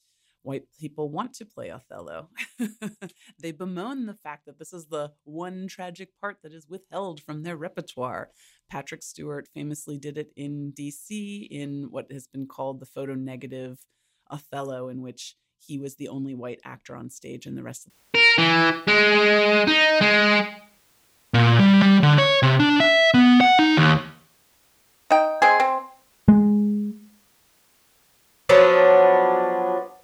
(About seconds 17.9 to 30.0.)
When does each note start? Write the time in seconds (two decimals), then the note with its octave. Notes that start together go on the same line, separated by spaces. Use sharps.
18.15 A#4
18.38 E3
18.87 G#3
19.68 D#4
20.02 G#3
21.34 A#2
21.59 G3
21.82 G3
22.03 D3
22.18 C#5
22.43 C3
22.60 D4
22.80 E5
23.14 B3
23.41 F#5
23.59 D#4
23.77 D#2
25.11 D#4 G5
25.42 G#3 C4 G#4
25.60 C4
26.28 G#3
28.49 F3 F#3 B3 D4